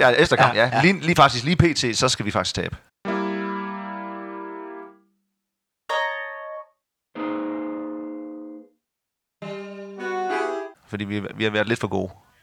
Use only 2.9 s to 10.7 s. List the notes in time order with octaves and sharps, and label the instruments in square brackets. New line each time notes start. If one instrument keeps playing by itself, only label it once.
[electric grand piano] G3 A#3 E4
[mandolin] C#5 D#5 A5 A#5
[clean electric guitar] A#3 D#4 G#4 B4 C5
[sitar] G3
[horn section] B3 F#4
[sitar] E4 G4 G#4